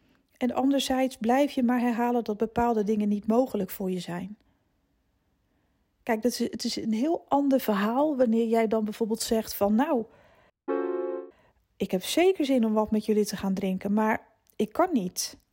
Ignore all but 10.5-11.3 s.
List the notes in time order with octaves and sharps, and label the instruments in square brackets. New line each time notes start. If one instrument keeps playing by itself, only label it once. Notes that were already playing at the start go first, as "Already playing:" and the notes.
[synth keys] C#4 F4 F#4 A4 C5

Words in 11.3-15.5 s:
ik heb zeker zin om wat met jullie te gaan drinken, maar ik kan niet.